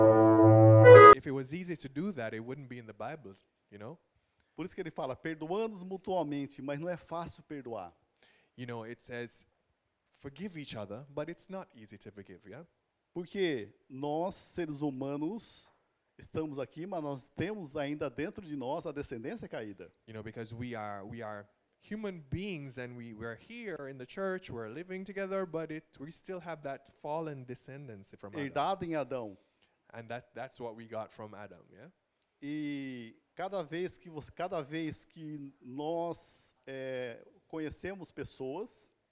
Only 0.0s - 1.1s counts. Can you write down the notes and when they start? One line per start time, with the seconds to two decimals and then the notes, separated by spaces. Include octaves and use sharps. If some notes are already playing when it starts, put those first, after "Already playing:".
Already playing: A2
0.38 A2
0.83 A2 B4
0.94 G#4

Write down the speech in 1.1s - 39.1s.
If it was easy to do that, it wouldn't be in the Bible, you know? Por isso que ele fala, perdoando-os mutuamente, mas não é fácil perdoar. You know, it says, forgive each other, but it's not easy to forgive, yeah? Porque nós, seres humanos, estamos aqui, mas nós temos ainda dentro de nós a descendência caída. You know, because we are we are human beings and we we're here in the church, we're living together, but it we still have that fallen descendants from Adam. herdada em Adão. And that that's what we got from Adam, yeah? E cada vez que você, cada vez que nós é, conhecemos pessoas,